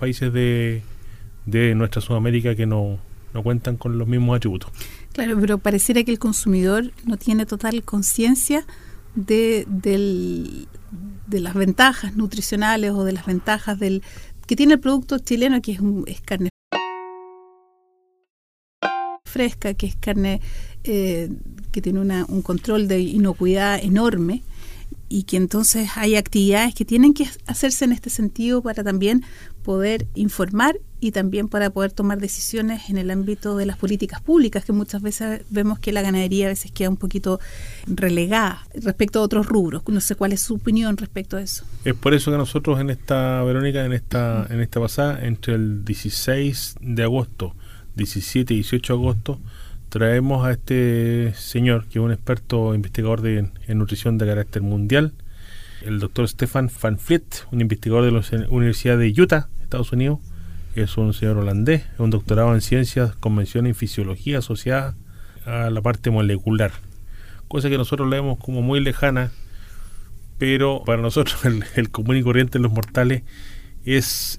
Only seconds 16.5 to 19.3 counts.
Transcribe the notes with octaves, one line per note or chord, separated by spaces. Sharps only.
F#4 A#5
F4 G5